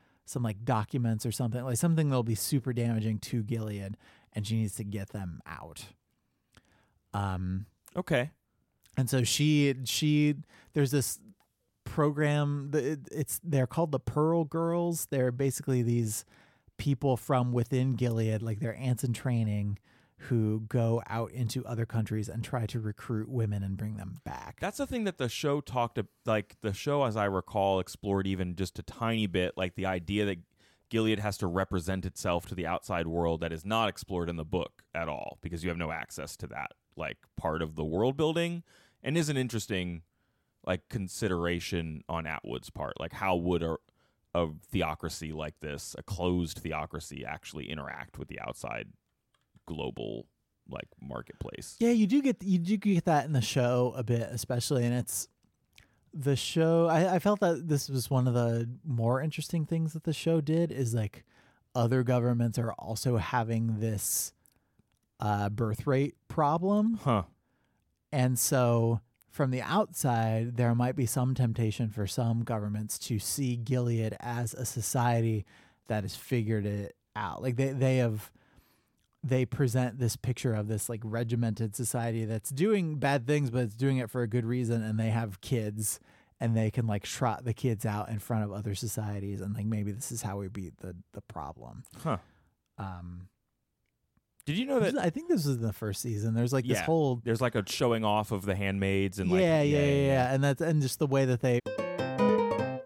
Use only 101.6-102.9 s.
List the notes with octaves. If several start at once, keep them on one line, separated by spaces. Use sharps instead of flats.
C5
F3 C#5
C3 C5
G#3 B4
A4
G#3 A#4
C#5
C3 C5